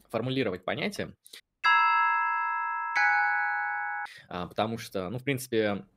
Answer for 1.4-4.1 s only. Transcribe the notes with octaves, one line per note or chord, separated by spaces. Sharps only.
A#5 B5 E6 G#6 C7 E7
G#5 F#6 G#6 B6 C#7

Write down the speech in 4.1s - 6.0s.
а, потому что, ну, в принципе,